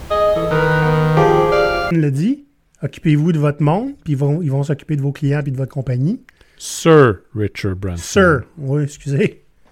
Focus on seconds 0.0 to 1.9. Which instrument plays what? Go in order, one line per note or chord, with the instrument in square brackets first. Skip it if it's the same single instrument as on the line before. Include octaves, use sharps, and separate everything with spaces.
[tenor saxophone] G#4 [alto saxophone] D#5
[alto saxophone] E3 [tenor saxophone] A4
[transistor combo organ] D#3 [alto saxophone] A#4 [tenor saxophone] B4
[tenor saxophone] B3
[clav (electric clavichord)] F3 [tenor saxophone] G4 [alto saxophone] G#4
[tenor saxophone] D5 [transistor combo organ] F5